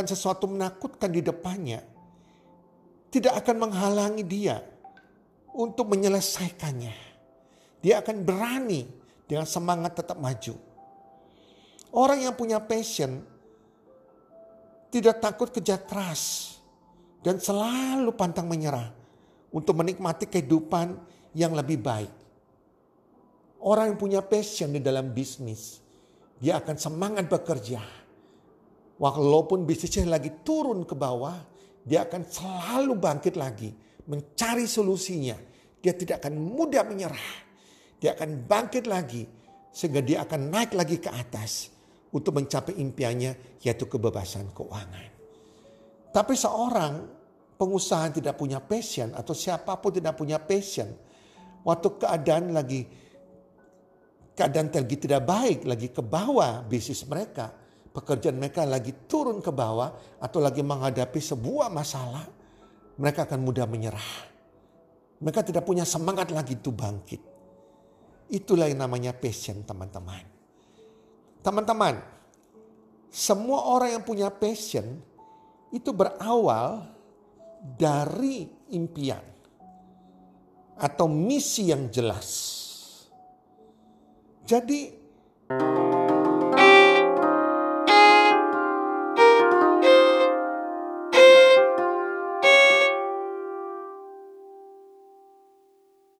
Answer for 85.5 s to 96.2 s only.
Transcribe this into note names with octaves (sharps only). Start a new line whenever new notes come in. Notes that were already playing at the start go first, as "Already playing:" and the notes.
Already playing: C3
D#3
F3
F3
D#3
F3
F3
C4 C#4 G4
F4
D#4
F4 G#4
F4
G4
F4
G4 A#4
F4
F4
D#4
C5
F4 C5
F4
G4
F4
G4 C#5
G4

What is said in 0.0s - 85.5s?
sesuatu menakutkan di depannya, tidak akan menghalangi dia untuk menyelesaikannya. Dia akan berani dengan semangat tetap maju. Orang yang punya passion tidak takut kerja keras dan selalu pantang menyerah untuk menikmati kehidupan yang lebih baik. Orang yang punya passion di dalam bisnis, dia akan semangat bekerja. Walaupun bisnisnya lagi turun ke bawah, dia akan selalu bangkit lagi, mencari solusinya. Dia tidak akan mudah menyerah. Dia akan bangkit lagi, sehingga dia akan naik lagi ke atas untuk mencapai impiannya yaitu kebebasan keuangan. Tapi seorang pengusaha tidak punya passion atau siapa pun tidak punya passion, waktu keadaan lagi keadaan lagi tidak baik, lagi ke bawah bisnis mereka, pekerjaan mereka lagi turun ke bawah atau lagi menghadapi sebuah masalah, mereka akan mudah menyerah. Mereka tidak punya semangat lagi itu bangkit. Itulah yang namanya passion teman-teman. Teman-teman, semua orang yang punya passion itu berawal dari impian atau misi yang jelas. Jadi